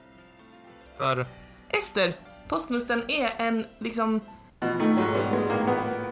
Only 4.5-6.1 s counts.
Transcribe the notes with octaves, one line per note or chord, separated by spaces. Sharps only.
B2 F3
D#3 A3
G#2 F#3
G3 B3
G#3 B3
A2 A#3
F3 B3
A#3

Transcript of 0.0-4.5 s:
För efter. Påskmusten är en liksom